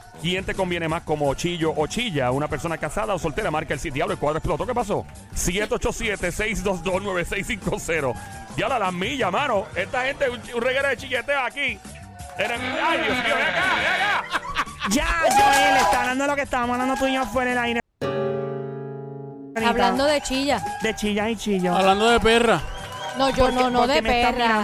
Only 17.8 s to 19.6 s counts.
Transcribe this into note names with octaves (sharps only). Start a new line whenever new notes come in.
C#3 A3 G4 C#5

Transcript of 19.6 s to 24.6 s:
ahorita. Hablando de chilla. de chillas y chillos. Hablando de perra. No, yo ¿Por qué- no, no de perra.